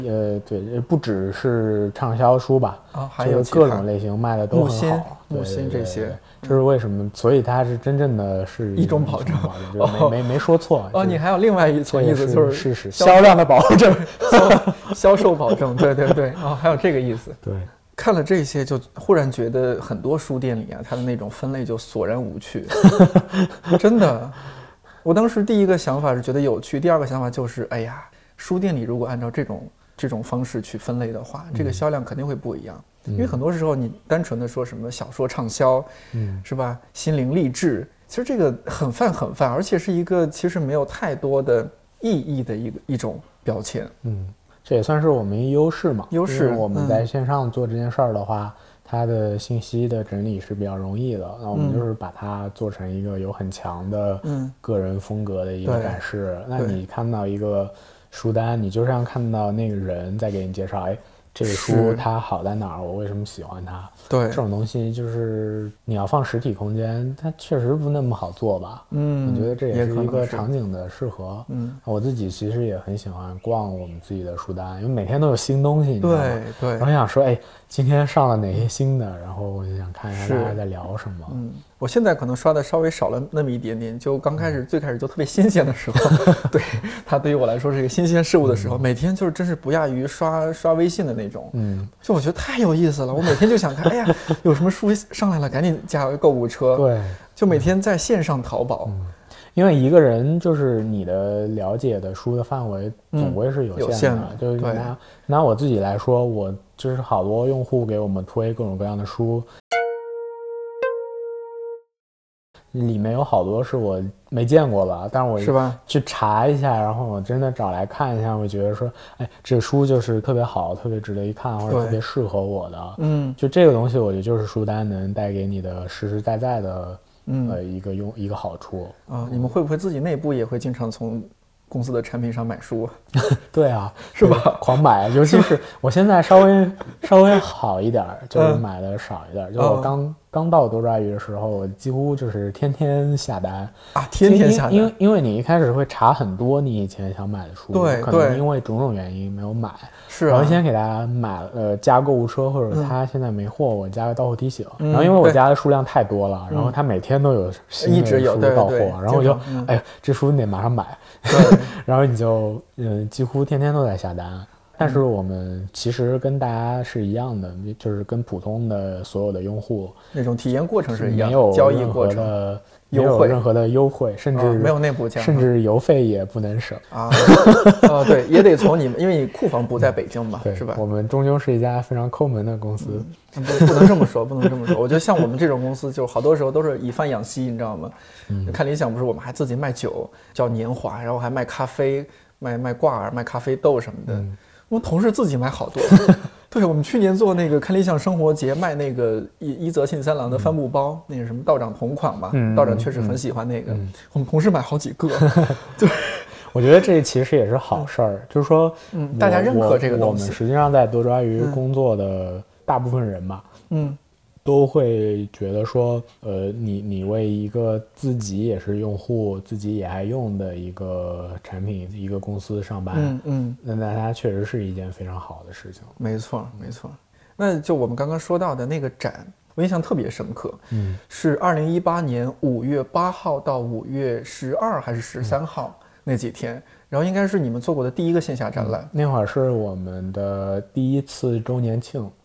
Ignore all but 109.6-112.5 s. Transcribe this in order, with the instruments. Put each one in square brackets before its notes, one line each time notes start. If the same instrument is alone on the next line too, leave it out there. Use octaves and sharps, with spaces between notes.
[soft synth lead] A#4 [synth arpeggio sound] F5 F#6 C#7
[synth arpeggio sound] C5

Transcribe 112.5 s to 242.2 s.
里面有好多是我没见过的，但是我是吧去查一下，然后我真的找来看一下，我觉得说，哎，这书就是特别好，特别值得一看，或者特别适合我的，嗯，就这个东西，我觉得就是书单能带给你的实实在在的，呃，一个用一个好处啊。你们会不会自己内部也会经常从？公司的产品上买书，对啊， 是吧？狂买， 尤其是我现在稍微稍微好一点，就是买的少一点。就我刚刚到多抓鱼的时候，我几乎就是天天下单。啊，天天下单，因为因为你一开始会查很多你以前想买的书，对，可能因为种种原因没有买，是，然后先给大家买呃加购物车，或者他现在没货，我加个到货提醒，然后因为我加的数量太多了，然后他每天都有新的书到货，然后我就哎这书你得马上买，然后你就嗯几乎天天都在下单。但是我们其实跟大家是一样的，就是跟普通的所有的用户那种体验过程是一样，没有交易过程的优惠，任何的优惠，甚至没有内部价，甚至邮费也不能省啊。啊，对，也得从你们，因为你库房不在北京嘛，是吧？我们终究是一家非常抠门的公司，不不能这么说，不能这么说。我觉得像我们这种公司，就好多时候都是以贩养吸，你知道吗？看理想不是，我们还自己卖酒，叫年华，然后还卖咖啡，卖卖挂耳，卖咖啡豆什么的。我们同事自己买好多，对，我们去年做那个看理想生活节卖那个一一泽信三郎的帆布包，那个什么道长同款嘛，道长确实很喜欢那个，我们同事买好几个，对，我觉得这其实也是好事儿，就是说，嗯，大家认可这个东西。我们实际上在多抓鱼工作的大部分人嘛，嗯。都会觉得说，呃，你你为一个自己也是用户，自己也爱用的一个产品、一个公司上班，嗯嗯，那那它确实是一件非常好的事情。没错，没错。那就我们刚刚说到的那个展，我印象特别深刻，嗯，是二零一八年五月八号到五月十二还是十三号那几天，然后应该是你们做过的第一个线下展览，那会儿是我们的第一次周年庆。